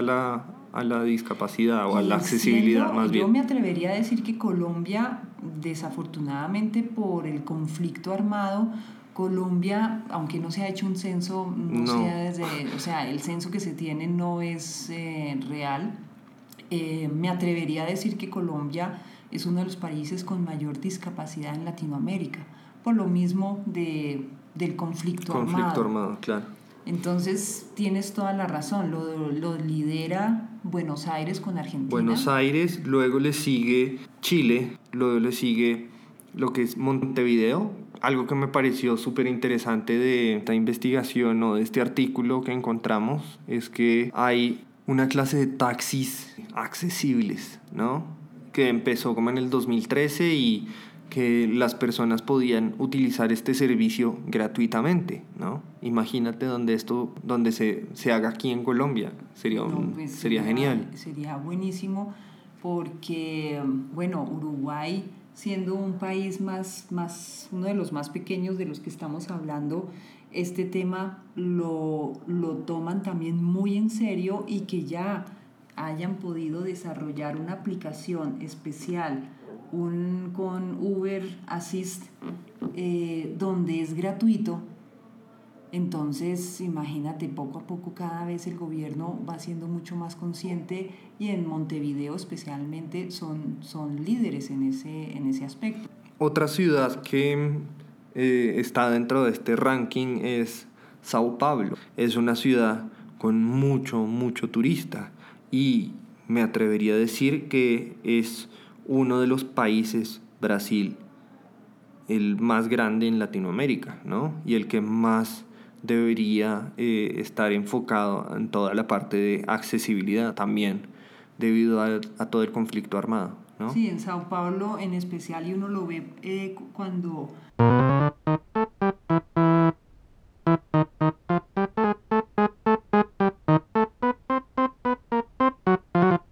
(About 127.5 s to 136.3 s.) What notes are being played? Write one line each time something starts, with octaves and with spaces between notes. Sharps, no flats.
A#2
B2
C3
C#3
D3
D#3
A3
G3
E3
E3
E3
D#3
D#3
F3
G3
A3
G#3
A3
G#3
A3
G#3
G3
D#3
A3
B3
C4
C4
B3
A#3
C4
F#3
F3
F#3
F3